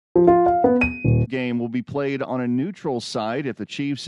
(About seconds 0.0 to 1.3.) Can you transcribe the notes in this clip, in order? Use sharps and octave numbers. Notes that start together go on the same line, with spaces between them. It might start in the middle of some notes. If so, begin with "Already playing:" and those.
F3
F4
F5
B3
D#7
D#1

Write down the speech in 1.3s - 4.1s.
game will be played on a neutral site if the Chiefs